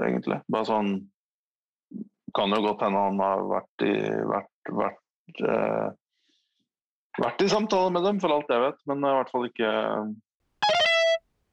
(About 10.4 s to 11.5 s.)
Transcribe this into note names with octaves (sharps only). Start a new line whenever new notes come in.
G#5
D#5
F5
D#5
E5